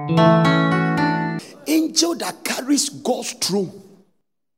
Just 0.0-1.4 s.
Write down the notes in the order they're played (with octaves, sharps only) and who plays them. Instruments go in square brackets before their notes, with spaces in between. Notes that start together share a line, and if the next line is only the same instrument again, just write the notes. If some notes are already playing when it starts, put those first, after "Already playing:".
Already playing: [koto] D3
[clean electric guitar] E3
[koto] A3
[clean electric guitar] E3
[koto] C#4
F#4
D4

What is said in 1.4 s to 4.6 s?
Angel that carries God's throne.